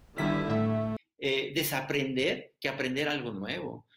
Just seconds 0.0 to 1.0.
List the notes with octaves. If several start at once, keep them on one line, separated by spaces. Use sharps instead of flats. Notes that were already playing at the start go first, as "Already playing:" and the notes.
G1 D3 D#3 G3 E4 B6
A2 A3 E5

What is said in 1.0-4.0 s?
eh, desaprender que aprender algo nuevo.